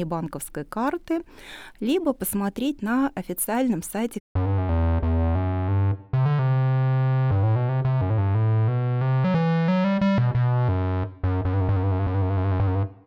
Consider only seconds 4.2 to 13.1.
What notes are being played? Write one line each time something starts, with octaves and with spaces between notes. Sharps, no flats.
F#2
G2
F#2
E2
E2
F#2
G2
C3
D3
C3
G2
A2
B2
C3
C3
F#2
A2
G2
A2
B2
C3
F#3
E3
F#3
G3
G3
B2
B2
F#2
F#2
F#2
G2
F#2
G2
F#2
G2
F#2
G2
F#2
G2
F#2
G2
F#2
G2
F#2
G2
F#2
G2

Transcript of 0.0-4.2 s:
банковской карты, либо посмотреть на официальном сайте